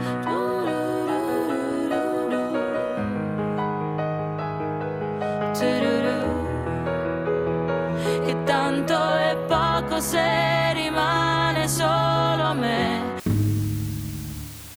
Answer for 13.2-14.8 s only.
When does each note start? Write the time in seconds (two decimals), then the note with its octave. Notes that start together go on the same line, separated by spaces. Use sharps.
13.26 G#1 D2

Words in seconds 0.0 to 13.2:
se rimane solo me,